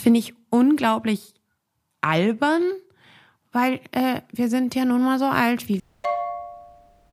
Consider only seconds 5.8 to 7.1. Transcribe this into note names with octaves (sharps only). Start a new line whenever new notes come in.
D5 F5 C#6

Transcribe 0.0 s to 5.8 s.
finde ich unglaublich albern, weil äh, wir sind ja nun mal so alt, wie